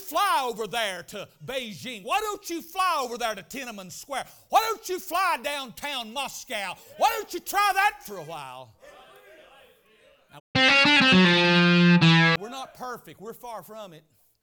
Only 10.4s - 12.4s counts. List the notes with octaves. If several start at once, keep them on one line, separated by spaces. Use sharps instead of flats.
C4
C#4
D4
C#4
C4
F#3
F3
E3